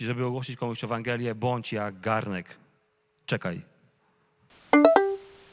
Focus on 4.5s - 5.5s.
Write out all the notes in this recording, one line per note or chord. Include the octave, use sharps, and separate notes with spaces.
D4
E5
G4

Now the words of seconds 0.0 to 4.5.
żeby ogłosić komuś Ewangelię, bądź jak garnek. Czekaj.